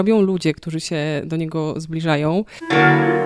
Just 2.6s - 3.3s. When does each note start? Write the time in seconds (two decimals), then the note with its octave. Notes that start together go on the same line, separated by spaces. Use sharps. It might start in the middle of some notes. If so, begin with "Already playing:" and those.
Already playing: E4
2.70 D3 F#3 A#3
3.05 F4